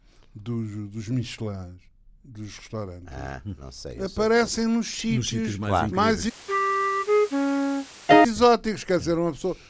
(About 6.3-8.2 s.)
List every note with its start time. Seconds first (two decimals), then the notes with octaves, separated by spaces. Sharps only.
6.48 G4
7.06 G#4
7.30 C#4
8.09 D#4 G#4 D#5 F5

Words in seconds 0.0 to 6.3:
dos, dos Michelins, dos restaurantes? Ah, não sei. Aparecem nos sítios, sítios mais mais, incríveis, sim.